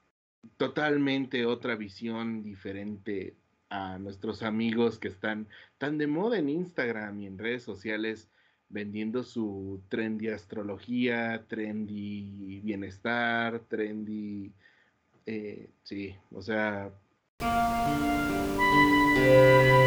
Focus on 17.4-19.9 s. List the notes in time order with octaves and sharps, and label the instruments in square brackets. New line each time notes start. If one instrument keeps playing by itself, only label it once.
[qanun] A#3 [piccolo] F5
[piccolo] F5
[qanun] D3
[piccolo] F5
[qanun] G3
[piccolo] B5
[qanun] D3
[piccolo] B5
[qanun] C3
C3